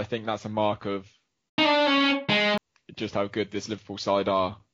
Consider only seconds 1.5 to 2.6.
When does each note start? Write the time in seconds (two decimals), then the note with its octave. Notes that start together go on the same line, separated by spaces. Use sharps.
1.59 D#4
1.65 D4
1.87 C#4
2.30 G#3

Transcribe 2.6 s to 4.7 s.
just how good this Liverpool side are.